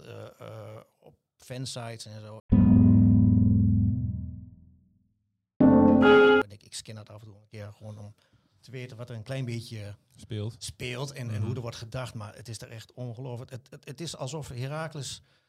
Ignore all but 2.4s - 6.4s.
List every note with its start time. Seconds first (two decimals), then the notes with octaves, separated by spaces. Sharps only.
2.52 E1 G#2 F#3 B3
5.60 F#1 A3 C4 D4
6.02 G#4 G#5 F6